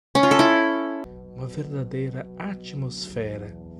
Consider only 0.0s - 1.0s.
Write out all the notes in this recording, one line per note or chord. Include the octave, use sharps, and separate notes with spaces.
C#4
F4
A4
E4